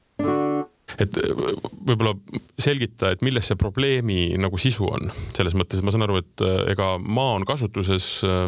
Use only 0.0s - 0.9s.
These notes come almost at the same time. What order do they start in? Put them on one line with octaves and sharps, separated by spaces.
D4 D3 F#4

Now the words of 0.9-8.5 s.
et võib-olla selgita, et milles see probleemi nagu sisu on. selles mõttes, et ma saan aru, et ega maa on kasutuses,